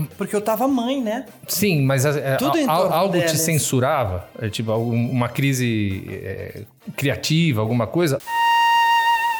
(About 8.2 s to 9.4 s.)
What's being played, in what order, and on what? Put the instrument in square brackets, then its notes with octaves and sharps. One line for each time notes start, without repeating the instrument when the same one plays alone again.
[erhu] A#5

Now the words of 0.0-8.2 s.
Porque eu tava mãe, né? Sim, mas é, Tudo em al- torno algo te censurava? É, tipo, uma crise é, criativa, alguma coisa?